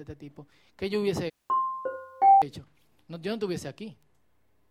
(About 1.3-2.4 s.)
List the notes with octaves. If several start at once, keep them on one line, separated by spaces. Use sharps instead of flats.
C6
C5
G5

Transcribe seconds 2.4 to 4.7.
hecho? No, yo no estuviese aquí.